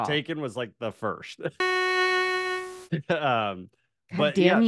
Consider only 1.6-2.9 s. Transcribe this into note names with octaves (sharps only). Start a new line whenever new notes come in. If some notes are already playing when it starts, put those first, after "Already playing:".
Already playing: F#4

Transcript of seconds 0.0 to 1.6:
Taken was like the first.